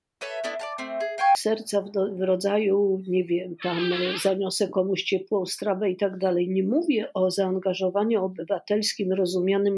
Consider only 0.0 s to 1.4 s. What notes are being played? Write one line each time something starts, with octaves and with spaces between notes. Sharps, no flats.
A4 B4 C#5 E5
A3 B3 D4 E4
D5 F5 A5
A3 C4
G#4
F5 G5 G#5 C#6